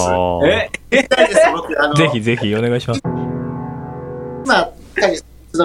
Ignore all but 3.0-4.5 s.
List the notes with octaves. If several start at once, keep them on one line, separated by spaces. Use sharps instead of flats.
F#1 E2 B2